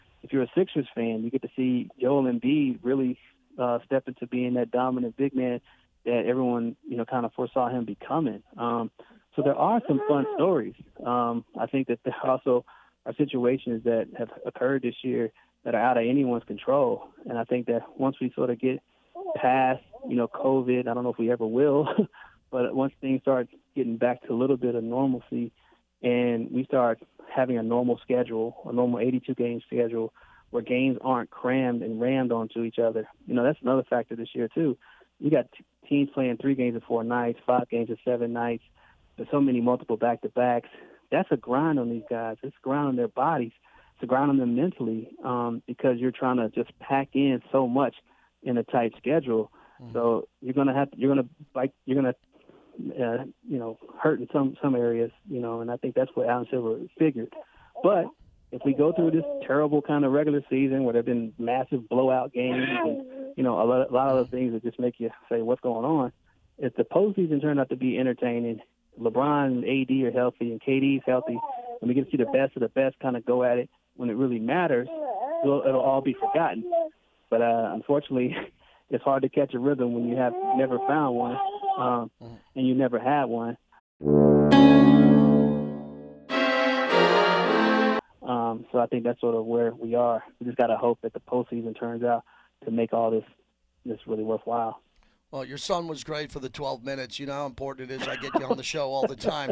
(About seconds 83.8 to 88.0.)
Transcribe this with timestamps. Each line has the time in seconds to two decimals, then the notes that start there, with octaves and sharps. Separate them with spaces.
84.03 D2
84.52 C#4
86.29 C4 C#4 E5
86.88 F3 F#3 G#4 A#4 D5 D#5
87.43 A3 C4 E4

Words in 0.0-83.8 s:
If you're a Sixers fan, you get to see Joel Embiid really uh, step into being that dominant big man that everyone you know kind of foresaw him becoming. Um, so there are some fun stories. Um, I think that there also are situations that have occurred this year that are out of anyone's control, and I think that once we sort of get past you know COVID, I don't know if we ever will, but once things start getting back to a little bit of normalcy, and we start having a normal schedule, a normal 82 game schedule where games aren't crammed and rammed onto each other. You know, that's another factor this year too. You got t- teams playing three games in four nights, five games in seven nights. There's so many multiple back to backs. That's a grind on these guys. It's a grind on their bodies. It's a grind on them mentally um, because you're trying to just pack in so much in a tight schedule. Mm-hmm. So you're gonna have to, you're gonna like you're gonna uh, you know hurt in some some areas. You know, and I think that's what Alan Silver figured. But if we go through this terrible kind of regular season where there've been massive blowout games and you know a lot, a lot of things that just make you say what's going on, if the postseason turned out to be entertaining, LeBron and AD are healthy and KD's healthy, and we get to see the best of the best kind of go at it when it really matters, it'll, it'll all be forgotten. But uh, unfortunately, it's hard to catch a rhythm when you have never found one um, and you never had one.